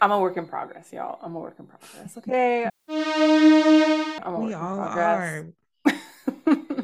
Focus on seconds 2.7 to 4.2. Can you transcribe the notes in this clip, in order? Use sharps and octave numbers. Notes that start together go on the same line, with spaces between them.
D#4